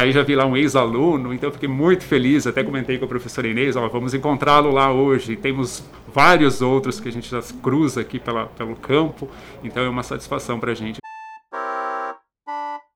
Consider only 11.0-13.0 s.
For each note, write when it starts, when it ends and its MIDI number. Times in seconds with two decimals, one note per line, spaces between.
11.04 11.36 81
11.53 12.10 60
11.53 12.10 64
11.53 12.10 67
11.53 12.10 70
11.53 12.10 73
12.47 12.76 62
12.47 12.76 83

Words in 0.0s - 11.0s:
aí já vi lá um ex-aluno, então fiquei muito feliz. Até comentei com a professora Inês: ó, vamos encontrá-lo lá hoje. Temos vários outros que a gente já cruza aqui pela, pelo campo. Então é uma satisfação para a gente